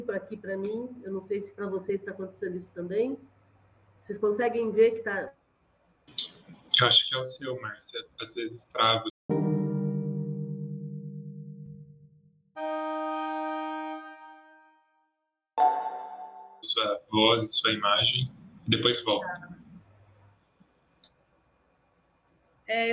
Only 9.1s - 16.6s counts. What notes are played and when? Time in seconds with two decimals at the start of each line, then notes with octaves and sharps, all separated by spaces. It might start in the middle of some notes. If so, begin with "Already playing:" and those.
9.30 D3 D#3 G3 A#4
12.56 D#4 D#5 G5
15.58 G3 F#5 A5